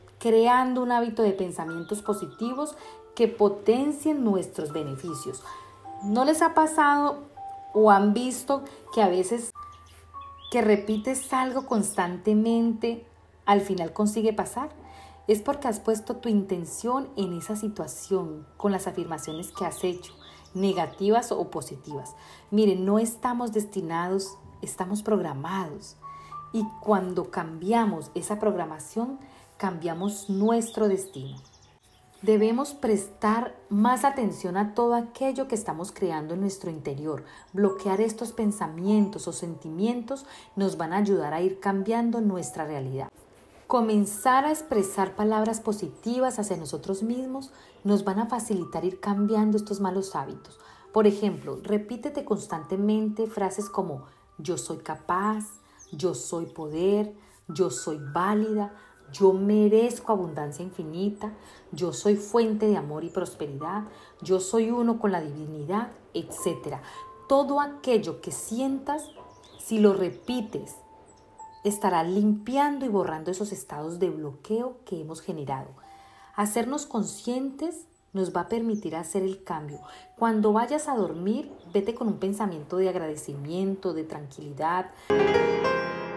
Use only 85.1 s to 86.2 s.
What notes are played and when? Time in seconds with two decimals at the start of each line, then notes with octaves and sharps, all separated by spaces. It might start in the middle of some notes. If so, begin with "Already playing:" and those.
Already playing: F2 C#3 E3 G#3 G#4 C5
85.19 G4
85.27 G#4
85.34 A#4
85.64 C5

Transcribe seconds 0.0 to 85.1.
creando un hábito de pensamientos positivos que potencien nuestros beneficios. ¿No les ha pasado o han visto que a veces que repites algo constantemente, al final consigue pasar? Es porque has puesto tu intención en esa situación con las afirmaciones que has hecho, negativas o positivas. Miren, no estamos destinados, estamos programados. Y cuando cambiamos esa programación, cambiamos nuestro destino. Debemos prestar más atención a todo aquello que estamos creando en nuestro interior. Bloquear estos pensamientos o sentimientos nos van a ayudar a ir cambiando nuestra realidad. Comenzar a expresar palabras positivas hacia nosotros mismos nos van a facilitar ir cambiando estos malos hábitos. Por ejemplo, repítete constantemente frases como yo soy capaz, yo soy poder, yo soy válida, yo merezco abundancia infinita, yo soy fuente de amor y prosperidad, yo soy uno con la divinidad, etc. Todo aquello que sientas, si lo repites, estará limpiando y borrando esos estados de bloqueo que hemos generado. Hacernos conscientes nos va a permitir hacer el cambio. Cuando vayas a dormir, vete con un pensamiento de agradecimiento, de tranquilidad,